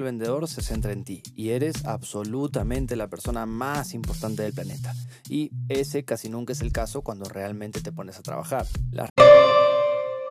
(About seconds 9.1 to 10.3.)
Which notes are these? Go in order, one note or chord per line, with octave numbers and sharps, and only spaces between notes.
C5 D5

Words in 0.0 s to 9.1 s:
vendedor se centra en ti y eres absolutamente la persona más importante del planeta. Y ese casi nunca es el caso cuando realmente te pones a trabajar. Las